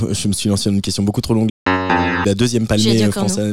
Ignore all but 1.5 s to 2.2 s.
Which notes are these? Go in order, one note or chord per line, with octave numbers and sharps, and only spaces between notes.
F#2
F2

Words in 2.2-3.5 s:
La deuxième palmée française.